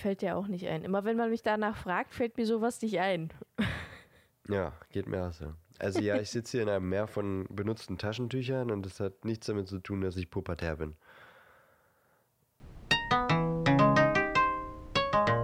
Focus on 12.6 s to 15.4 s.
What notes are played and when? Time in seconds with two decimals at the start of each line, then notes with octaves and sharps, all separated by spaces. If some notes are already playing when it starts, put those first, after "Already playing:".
12.91 A#5
13.11 B3
13.29 E3
13.66 C#3
13.79 G#3
13.96 D#4
14.15 G4
14.35 C5
14.95 C#5
15.13 G#3
15.27 A#2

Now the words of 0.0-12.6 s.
fällt der auch nicht ein. Immer wenn man mich danach fragt, fällt mir sowas nicht ein. Ja, geht mir auch so. Also ja, ich sitze hier in einem Meer von benutzten Taschentüchern und das hat nichts damit zu tun, dass ich pubertär bin.